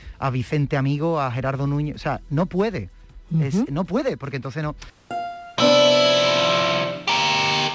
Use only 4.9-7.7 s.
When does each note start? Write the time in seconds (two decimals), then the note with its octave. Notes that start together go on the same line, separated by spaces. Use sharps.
5.11 F5
5.58 C3 F3 B3 D4 E4
7.08 G4 A#4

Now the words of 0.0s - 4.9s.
a Vicente Amigo, a Gerardo Núñez. O sea, no puede. Es- no puede, porque entonces no.